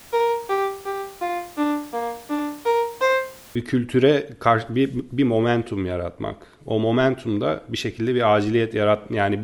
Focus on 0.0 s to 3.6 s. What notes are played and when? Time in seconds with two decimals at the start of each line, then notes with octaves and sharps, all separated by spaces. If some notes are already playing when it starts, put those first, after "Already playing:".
0.13 A#4
0.49 G4
0.85 G4
1.21 F4
1.57 D4
1.93 A#3
2.29 D4
2.65 A#4
3.01 C5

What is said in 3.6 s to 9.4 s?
bir kültüre karşı bir, bir momentum yaratmak. O momentum da bir şekilde bir aciliyet yarat yani